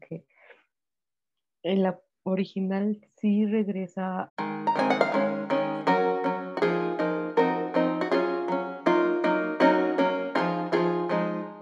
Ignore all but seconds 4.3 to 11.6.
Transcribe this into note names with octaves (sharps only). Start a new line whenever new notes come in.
D#3 G#3
A#5
D#3 G#3 C4 G#5
F#5
F5
D#3 G#3 C#4
D#3 G#3 C#4
F#3 C#4 F#4 A#4
F#3 C#4
F#4
F3 A#3 D#4 F4 G#4
F3 A#3 D#4
F3 C4 D#4 F#4 A#4
F3 C4 D#4
F#4
F#3 C#4 F4 G#4
F#3 C#4
F#3 A#3 D#4 F4
F#3 A#3 D#4
F#3 A#3 C#4 D#4 F#4
F#3 A#3 C#4
F3 C4 D#4 F4 G#4
F3 C4 D#4 F4 G#4
F3 G#3 D#4